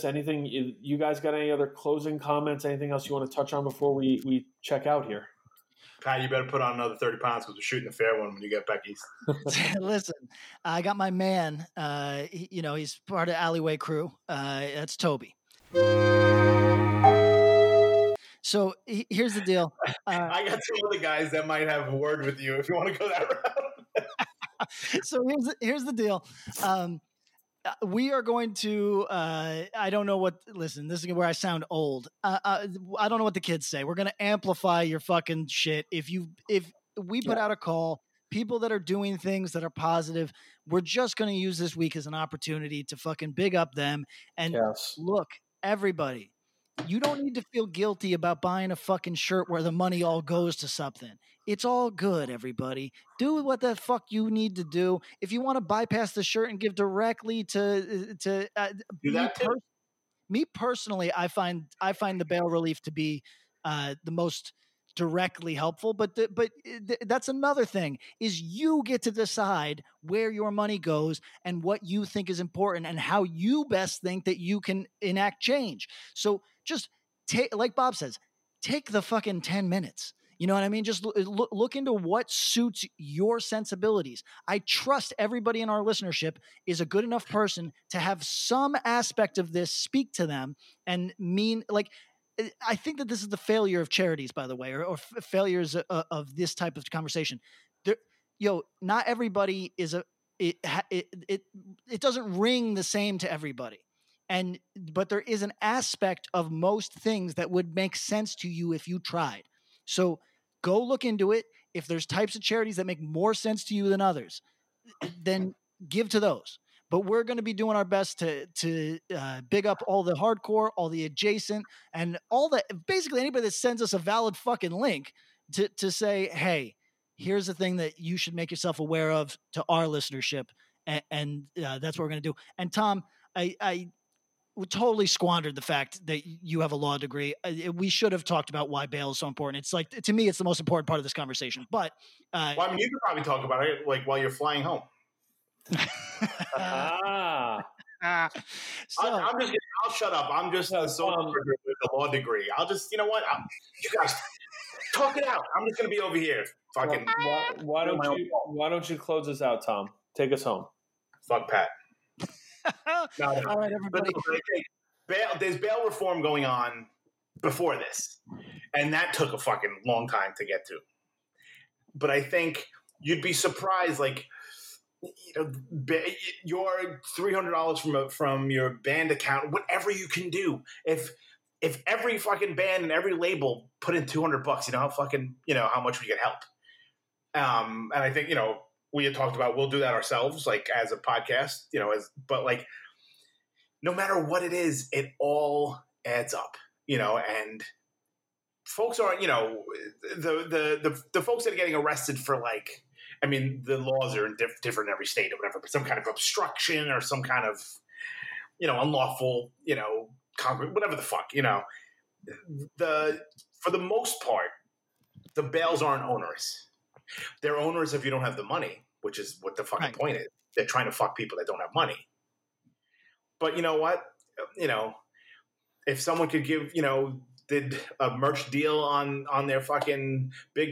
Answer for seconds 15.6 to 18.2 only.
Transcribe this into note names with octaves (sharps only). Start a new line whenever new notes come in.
G#2 F4 C5
G#4 E5 G5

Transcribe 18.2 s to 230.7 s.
So he, here's the deal. Uh, I got some other guys that might have a word with you if you want to go that route. so here's the, here's the deal. Um, uh, we are going to uh, i don't know what listen this is where i sound old uh, uh, i don't know what the kids say we're going to amplify your fucking shit if you if we put out a call people that are doing things that are positive we're just going to use this week as an opportunity to fucking big up them and Yes. look everybody you don't need to feel guilty about buying a fucking shirt where the money all goes to something. It's all good, everybody. Do what the fuck you need to do. If you want to bypass the shirt and give directly to to uh, Do that me, too. me personally, I find I find the bail relief to be uh, the most directly helpful. But the, but uh, th- that's another thing is you get to decide where your money goes and what you think is important and how you best think that you can enact change. So just take, like Bob says, take the fucking ten minutes. You know what I mean? Just look, look into what suits your sensibilities. I trust everybody in our listenership is a good enough person to have some aspect of this speak to them and mean like I think that this is the failure of charities, by the way, or, or f- failures of, of this type of conversation. There, yo, not everybody is a it, it it it doesn't ring the same to everybody, and but there is an aspect of most things that would make sense to you if you tried. So go look into it. If there's types of charities that make more sense to you than others, then give to those but we're going to be doing our best to to uh, big up all the hardcore, all the adjacent, and all that. Basically, anybody that sends us a valid fucking link to to say, "Hey, here's the thing that you should make yourself aware of" to our listenership, and, and uh, that's what we're going to do. And Tom, I, I totally squandered the fact that you have a law degree. We should have talked about why bail is so important. It's like to me, it's the most important part of this conversation. But uh, Well, I mean, you could probably talk about it like while you're flying home. Ah, so, I, I'm just. I'll shut up. I'm just uh, so um, with the law degree. I'll just. You know what? I'll, you guys talk it out. I'm just gonna be over here. Fucking why, why My don't you why don't you close us out, Tom? Take us home. fuck Pat. No, no. all right, everybody. but okay, bail, there's bail reform going on before this, and that took a fucking long time to get to. But I think you'd be surprised, like you know, your three hundred dollars from a, from your band account, whatever you can do. If if every fucking band and every label put in two hundred bucks, you know how fucking you know how much we could help. Um, and I think you know we had talked about we'll do that ourselves, like as a podcast, you know, as but like no matter what it is, it all adds up, you know, and folks aren't, you know, the the the, the folks that are getting arrested for like, I mean, the laws are diff- different in every state or whatever, but some kind of obstruction or some kind of, you know, unlawful, you know, concrete, whatever the fuck, you know, the for the most part, the bails aren't onerous. They're onerous if you don't have the money, which is what the fucking Right. point is. They're trying to fuck people that don't have money. But you know what? You know, if someone could give, you know, did a merch deal on on their fucking big